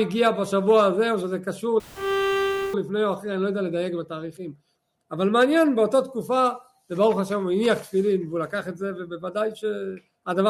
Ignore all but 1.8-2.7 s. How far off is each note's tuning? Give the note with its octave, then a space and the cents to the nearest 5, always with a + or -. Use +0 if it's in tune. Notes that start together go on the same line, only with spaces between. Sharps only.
G4 +0